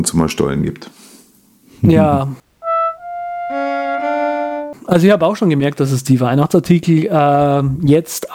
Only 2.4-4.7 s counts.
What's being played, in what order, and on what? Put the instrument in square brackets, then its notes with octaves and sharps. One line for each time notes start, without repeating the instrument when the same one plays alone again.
[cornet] E5
F5
[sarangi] C#4
D4